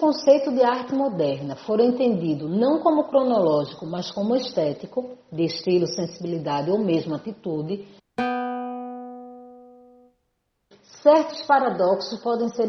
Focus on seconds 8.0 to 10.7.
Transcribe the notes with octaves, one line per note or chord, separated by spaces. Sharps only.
B3 G5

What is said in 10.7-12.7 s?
certos paradoxos podem ser